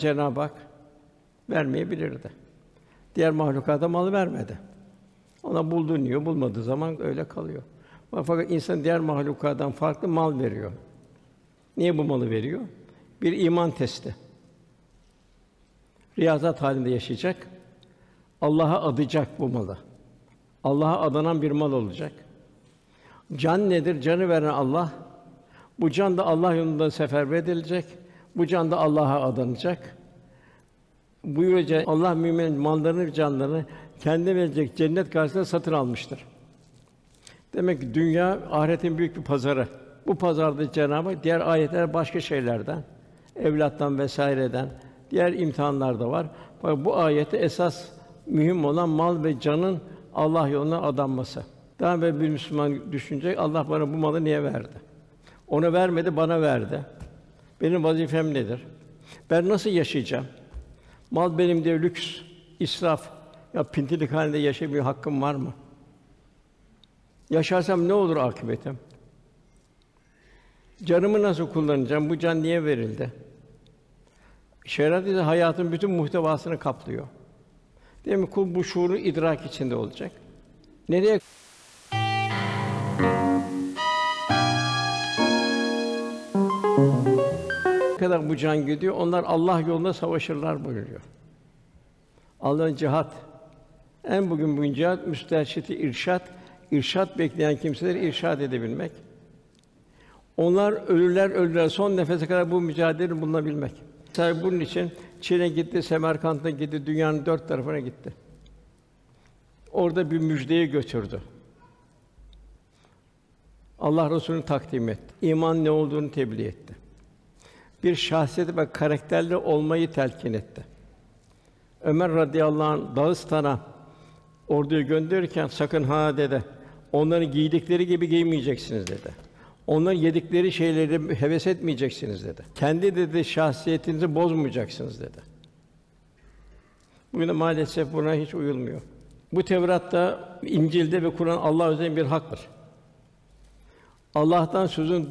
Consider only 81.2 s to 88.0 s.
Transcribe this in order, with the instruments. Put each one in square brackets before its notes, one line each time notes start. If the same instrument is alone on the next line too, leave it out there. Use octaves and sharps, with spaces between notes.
[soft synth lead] A2 [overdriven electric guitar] G4
[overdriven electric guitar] C#2 G2
[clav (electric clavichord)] F#2 A#3 [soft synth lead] C#4
[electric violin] D#5 B5
[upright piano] B1 [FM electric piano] F5 G5 D6 [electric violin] G#5
[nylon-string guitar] A#3 [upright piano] C#4 D#4 F4 [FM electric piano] A#4 C#6
[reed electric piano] G3
C6
G#4
C#3
B2
G4
C#5
E2
G6
F#4
C5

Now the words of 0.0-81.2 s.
Cenab-ı Hak vermeyebilirdi. Diğer mahlukata malı vermedi. Ona bulduğunu yiyor, bulmadığı zaman öyle kalıyor. Fakat insan diğer mahlukattan farklı mal veriyor. Niye bu malı veriyor? Bir iman testi. Riyazat halinde yaşayacak. Allah'a adayacak bu malı. Allah'a adanan bir mal olacak. Can nedir? Canı veren Allah. Bu can da Allah yolunda seferber edilecek. Bu can da Allah'a adanacak. Buyuracak Allah mümin mallarını, canlarını kendi verecek cennet karşısında satın almıştır. Demek ki dünya ahiretin büyük bir pazarı. Bu pazarda Cenab-ı Hak diğer ayetler başka şeylerden, evlattan vesaireden, diğer imtihanlar da var. Bu ayette esas mühim olan mal ve canın Allah yoluna adanması. Daha evvel bir Müslüman düşünecek, Allah bana bu malı niye verdi? Ona vermedi, bana verdi. Benim vazifem nedir? Ben nasıl yaşayacağım? Mal benim diye lüks, israf, ya pintilik halinde yaşamıyor hakkım var mı? Yaşarsam ne olur akıbetim? Canımı nasıl kullanacağım? Bu can niye verildi? Şeriat ise hayatın bütün muhtevasını kaplıyor. Değil mi? Kul bu şuuru idrak içinde olacak. Nereye